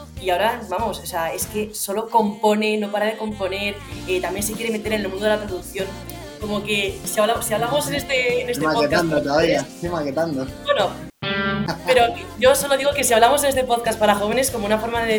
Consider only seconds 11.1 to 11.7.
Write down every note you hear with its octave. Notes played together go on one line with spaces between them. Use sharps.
D2 D3 G3 G#3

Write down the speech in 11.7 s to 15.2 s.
pero yo solo digo que si hablamos en este podcast para jóvenes, como una forma de